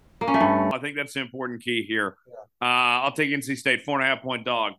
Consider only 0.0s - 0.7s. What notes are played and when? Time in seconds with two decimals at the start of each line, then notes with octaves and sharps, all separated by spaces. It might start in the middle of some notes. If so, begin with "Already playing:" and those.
0.21 A#3
0.28 C#4
0.34 A3
0.40 G2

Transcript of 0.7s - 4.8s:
I think that's the important key here. Yeah. Uh, I'll take NC State, four and a half point dog.